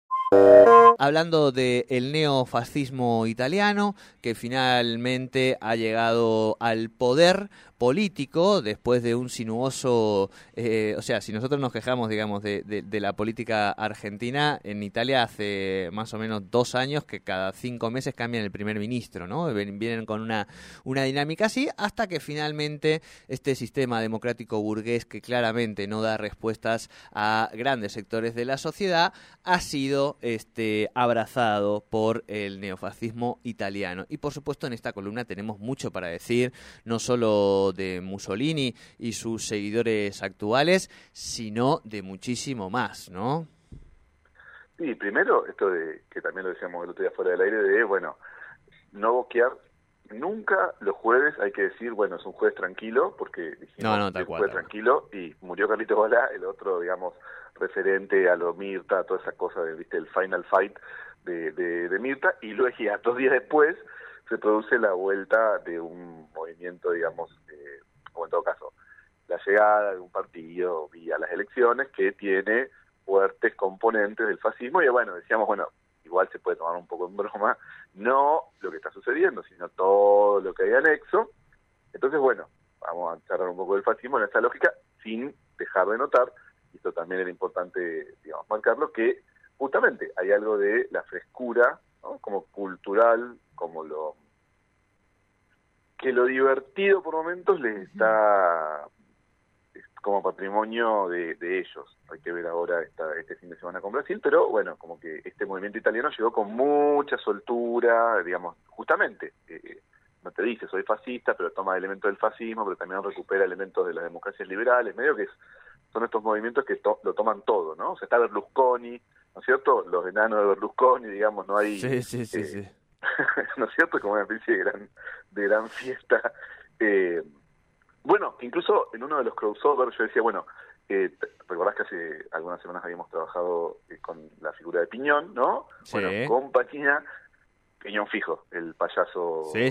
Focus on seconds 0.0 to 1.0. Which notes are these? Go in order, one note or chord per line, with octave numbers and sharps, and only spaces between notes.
C6
G2 D#5
A#3 C6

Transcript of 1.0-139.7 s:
hablando del neofascismo italiano que finalmente ha llegado al poder político después de un sinuoso, eh, o sea, si nosotros nos quejamos, digamos, de, de- la política argentina, en Italia hace más o menos dos años que cada cinco meses cambian el primer ministro, ¿no? Vienen con una, una dinámica así hasta que finalmente este sistema democrático burgués que claramente no da respuestas a grandes sectores de la sociedad ha sido este, abrazado por el neofascismo italiano. Y por supuesto en esta columna tenemos mucho para decir, no solo de Mussolini y sus seguidores actuales, sino de muchísimo más, ¿no? Sí, primero, esto de que también lo decíamos el otro día fuera del aire, de, bueno, no boquear. Nunca los jueves hay que decir, bueno, es un jueves tranquilo, porque dijimos, No, no, tal un cual, jueves tal tranquilo, y murió Carlitos Balá, el otro, digamos, referente a lo Mirta, toda esa cosa de, viste, el Final Fight de, de, de Mirta, y luego, y a dos días después, se produce la vuelta de un movimiento, digamos, eh, o en todo caso, la llegada de un partido vía las elecciones que tiene fuertes componentes del fascismo y bueno, decíamos, bueno, igual se puede tomar un poco en broma, no lo que está sucediendo, sino todo lo que hay anexo. Entonces, bueno, vamos a charlar un poco del fascismo en esta lógica sin dejar de notar, y esto también era importante, digamos, marcarlo, que justamente hay algo de la frescura, ¿no? como cultural, como lo que lo divertido por momentos les está es como patrimonio de, de ellos. Hay que ver ahora esta, este fin de semana con Brasil, pero bueno, como que este movimiento italiano llegó con mucha soltura, digamos, justamente, eh, no te dice soy fascista, pero toma elementos del fascismo, pero también recupera elementos de las democracias liberales, medio que es- son estos movimientos que to- lo toman todo, ¿no? O sea, está Berlusconi, ¿no es cierto? Los enanos de Berlusconi, digamos, no hay... Sí, sí, sí, eh, sí. ¿no es cierto? Como una especie de gran, de gran fiesta. Eh, bueno, incluso en uno de los crossovers yo decía, bueno, eh, recordás que hace algunas semanas habíamos trabajado eh, con la figura de Piñón, ¿no? Sí. Bueno, compañía, Piñón fijo, el payaso Sí,